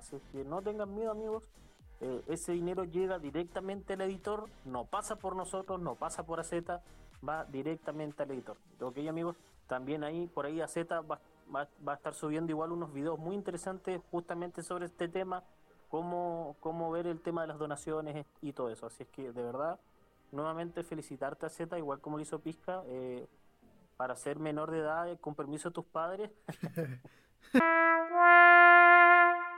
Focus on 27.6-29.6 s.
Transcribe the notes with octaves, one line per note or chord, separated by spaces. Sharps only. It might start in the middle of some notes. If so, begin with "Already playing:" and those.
Already playing: E4
F4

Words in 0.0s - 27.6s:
Así que no tengan miedo, amigos, eh, ese dinero llega directamente al editor, no pasa por nosotros, no pasa por AZ, va directamente al editor. Ok, amigos, también ahí, por ahí AZ va va, a estar subiendo igual unos videos muy interesantes justamente sobre este tema, cómo, cómo ver el tema de las donaciones y todo eso. Así es que de verdad, nuevamente felicitarte a Z, igual como lo hizo Pisca, eh, para ser menor de edad, eh, con permiso de tus padres.